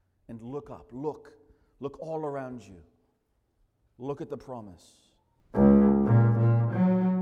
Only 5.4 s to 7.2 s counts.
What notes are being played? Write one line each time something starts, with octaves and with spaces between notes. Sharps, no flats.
C#2
A#2
A#2
F#3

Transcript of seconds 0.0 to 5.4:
and look up. Look. Look all around you. Look at the promise.